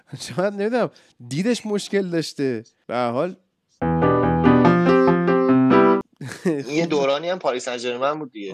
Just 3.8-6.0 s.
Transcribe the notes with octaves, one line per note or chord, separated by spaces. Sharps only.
E2
B2 B3 D4 G4
E2
B2 B3 D4 G4
F3
C4 G4
F3
C4 G4
C3
G3 B3 E4 G4